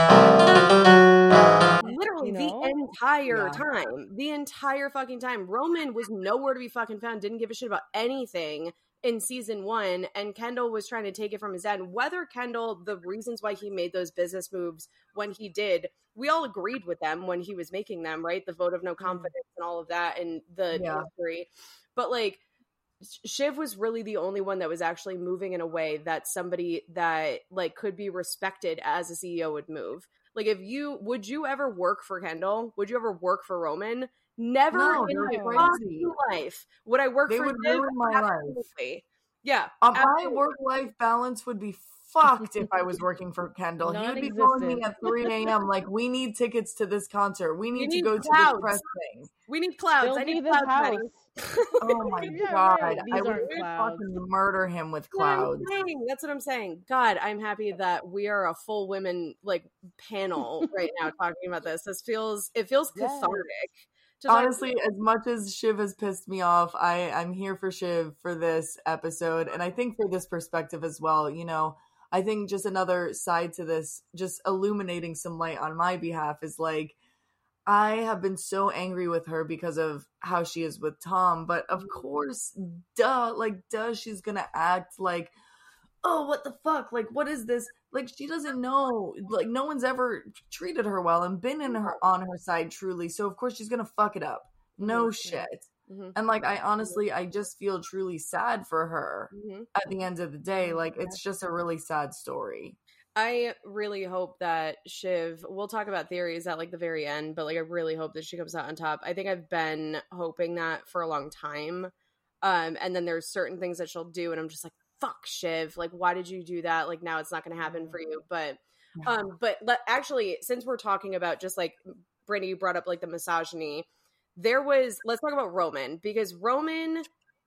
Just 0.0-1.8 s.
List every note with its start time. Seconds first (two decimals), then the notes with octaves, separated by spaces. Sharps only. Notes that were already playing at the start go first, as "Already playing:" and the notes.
Already playing: E3 E4
0.09 C2 C3 F3 A3
0.39 F4
0.47 F#4
0.55 F3 F4
0.70 G3 G4
0.85 F#3 F#4
1.31 G#2 E3 G#3
1.61 F3 F4